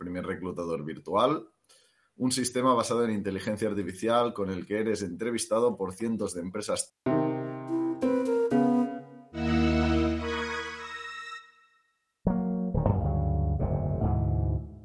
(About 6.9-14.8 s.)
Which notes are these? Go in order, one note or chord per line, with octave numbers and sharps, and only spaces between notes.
C3 D#3
E4
C4 B4
A#4
C#3 B3
D#2 A#3 E4 D#5 F#5 E6
A#4 B5 C#6 D#6 F#6 G#6
E6 A#6
F#3 A#3
D1 D#3
A1 F#2
D2 G2 C#3 F#3
F#1 D2 G#2 C3
D2 G#2 B2 E3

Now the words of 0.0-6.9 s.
primer reclutador virtual, un sistema basado en inteligencia artificial con el que eres entrevistado por cientos de empresas